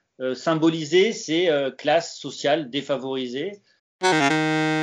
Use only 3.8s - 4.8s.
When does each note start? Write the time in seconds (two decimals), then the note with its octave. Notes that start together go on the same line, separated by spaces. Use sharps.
4.03 F#3
4.12 D#3
4.20 C#3
4.30 D#3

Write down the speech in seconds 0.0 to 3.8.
euh, symboliser ces euh, classes sociales défavorisées